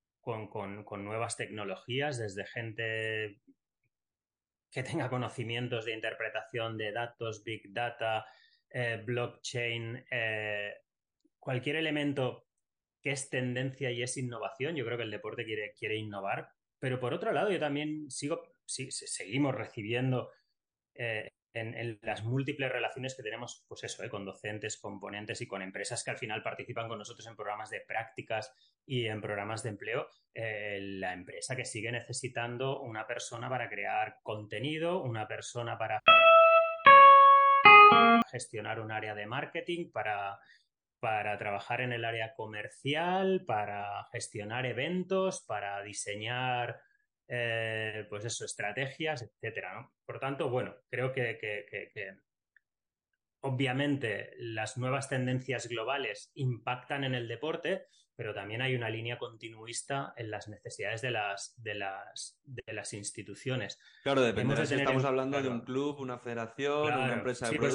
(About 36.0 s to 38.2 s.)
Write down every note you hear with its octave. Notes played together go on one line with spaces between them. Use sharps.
E5
C#5
G#4
A#3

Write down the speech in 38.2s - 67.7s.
gestionar un área de marketing, para para trabajar en el área comercial, para gestionar eventos, para diseñar, eh, pues eso, estrategias, etcétera, Por tanto, bueno, creo que, obviamente las nuevas tendencias globales impactan en el deporte, pero también hay una línea continuista en las necesidades de las, de las, de las instituciones. Claro, depende de si estamos hablando de un club, una federación, una empresa de pues,